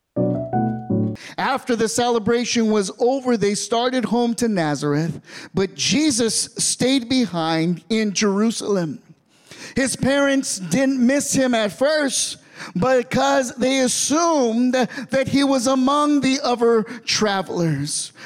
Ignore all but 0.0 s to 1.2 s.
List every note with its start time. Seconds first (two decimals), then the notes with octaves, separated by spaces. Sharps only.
0.16 B2 F#3 B3 D4 D5
0.35 E5
0.53 B2 A3 E4 F#5
0.90 A2 F#3 D4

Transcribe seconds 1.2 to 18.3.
After the celebration was over, they started home to Nazareth, but Jesus stayed behind in Jerusalem. His parents didn't miss him at first because they assumed that he was among the other travelers.